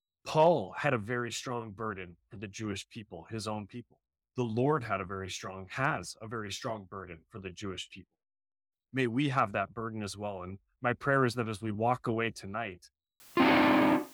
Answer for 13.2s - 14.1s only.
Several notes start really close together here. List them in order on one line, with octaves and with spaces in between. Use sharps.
F4 C4 D#4 D4 F#4